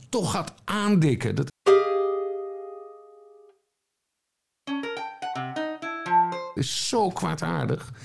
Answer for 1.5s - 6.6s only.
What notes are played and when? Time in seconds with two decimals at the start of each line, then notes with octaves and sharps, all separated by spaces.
1.66 G4 G#4 D#5 F5
4.67 C#4
4.83 A#4
4.97 G5
5.22 F#5
5.35 C3
5.56 D#4
5.82 E4
6.06 F3
6.32 C5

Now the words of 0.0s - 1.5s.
toch gaat aandikken, dat